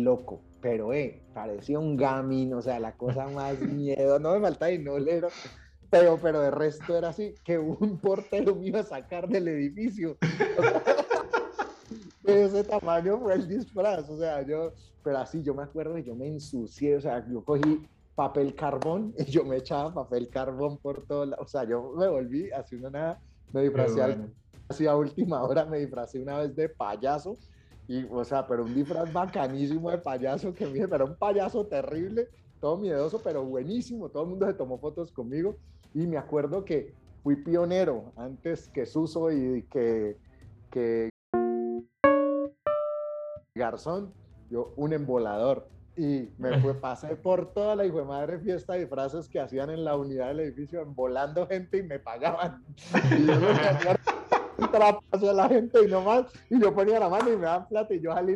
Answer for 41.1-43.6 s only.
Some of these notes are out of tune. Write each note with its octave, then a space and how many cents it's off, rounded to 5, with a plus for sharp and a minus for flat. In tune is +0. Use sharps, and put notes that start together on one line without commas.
A#3 +0 F4 +30
D4 +0 C#5 +0
D5 +20 E6 +10